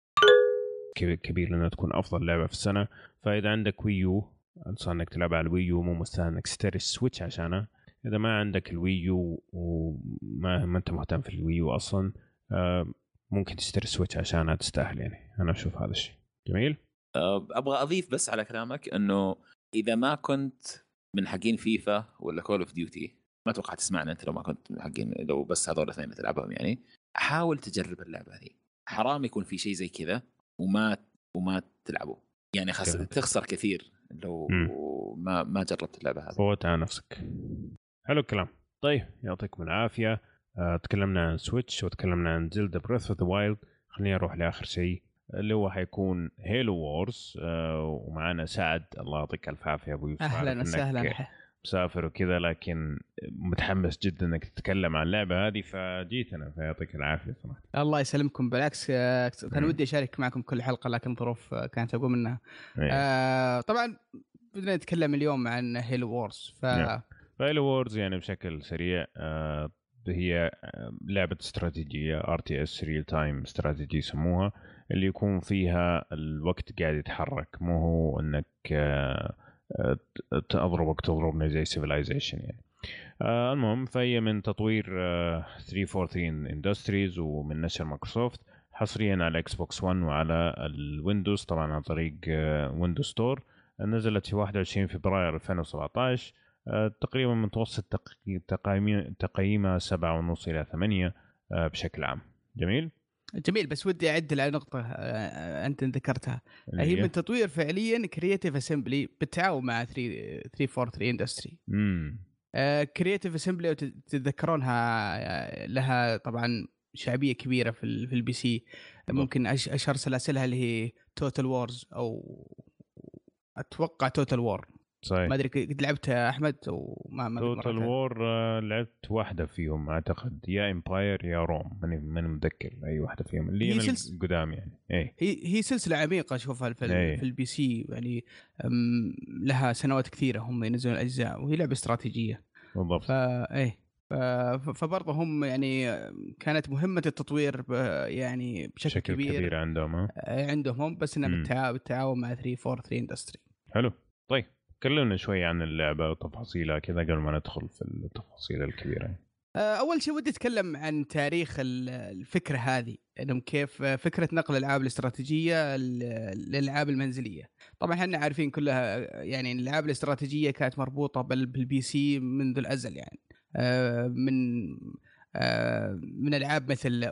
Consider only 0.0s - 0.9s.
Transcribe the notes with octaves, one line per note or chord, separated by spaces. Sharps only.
D6
G#4
B4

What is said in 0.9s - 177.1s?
كبير, لأنها تكون أفضل لعبة في السنة. فإذا عندك ويو انصح إنك تلعب على الويو مو مستاهل إنك تشتري السويتش عشانها إذا ما عندك الويو وما ما أنت مهتم في الويو أصلا ممكن تشتري السويتش عشانها تستاهل يعني. أنا أشوف هذا الشيء. جميل؟ آه، أبغى أضيف بس على كلامك إنه إذا ما كنت من حقين فيفا ولا كول اوف ديوتي ما أتوقع تسمعنا أنت لو ما كنت من حقين لو بس هذول الاثنين تلعبهم يعني. حاول تجرب اللعبة هذه. حرام يكون في شيء زي كذا وما وما تلعبه. يعني. فهمت. تخسر كثير لو مم. ما ما جربت اللعبة هذه. فوت على نفسك. حلو الكلام. طيب يعطيكم العافية. آه، تكلمنا عن سويتش وتكلمنا عن زلدا بريث اوف ذا وايلد خلينا نروح لآخر شيء اللي هو حيكون هيلو وورز آه ومعنا سعد. الله يعطيك الف عافية أبو يوسف. أهلا وسهلا مسافر وكذا لكن متحمس جدا إنك تتكلم عن اللعبة هذه فجيت أنا فيعطيك العافية صراحة. الله يسلمكم. بالعكس آه، كان مم. ودي أشارك معكم كل حلقة لكن ظروف آه، كانت أقوى منها. إيه. آه طبعا بدنا نتكلم اليوم عن هيلو وورز ف نعم. فهيلو وورز يعني بشكل سريع آه هي لعبة استراتيجية RTS real time strategy يسموها اللي يكون فيها الوقت قاعد يتحرك مو هو إنك آه، اضربك تضربني زي سيفلايزيشن يعني. آه المهم فهي من تطوير آه 343 اندستريز ومن نشر مايكروسوفت حصريا على الاكس بوكس 1 وعلى الويندوز طبعا عن طريق آه ويندوز ستور. نزلت في 21 فبراير 2017 آه تقريبا متوسط تقييم تقييمها 7.5 إلى 8 آه بشكل عام. جميل؟ جميل بس ودي اعدل على نقطة آه، آه، أنت ذكرتها. هي من تطوير فعليا كرييتيف اسمبلي بالتعاون مع 343 اندستري كرييتيف اسمبلي تتذكرونها لها طبعا شعبية كبيرة في في ال PC ممكن أشهر سلاسلها اللي هي Total Wars أو أتوقع Total War صحيح. ما أدري قد لعبت أحمد وما ما توتال وور لعبت واحدة فيهم أعتقد. يا Empire يا Rome ماني ماني متذكر أي واحدة فيهم. اللي هي سلس... القدام يعني. اي هي هي سلسلة عميقة اشوفها في, أي. في ال PC. يعني لها سنوات كثيرة. هم ينزلون الأجزاء وهي لعبة استراتيجية. بالضبط. فا إيه. فبرضه هم يعني كانت مهمة التطوير يعني بشكل بشكل كبير, كبير عندهم آه، عندهم هم بس إنها بالتعاون مع 343 Industries حلو. طيب. كلمنا شوي عن اللعبة وتفاصيلها كذا قبل ما ندخل في التفاصيل الكبيرة. آه، أول شيء ودي أتكلم عن تاريخ الفكرة هذه إنهم كيف فكرة نقل الألعاب الاستراتيجية للألعاب المنزلية. طبعا إحنا عارفين كلها يعني الألعاب الاستراتيجية كانت مربوطة بال PC منذ الأزل يعني. آه، من آه، من ألعاب مثل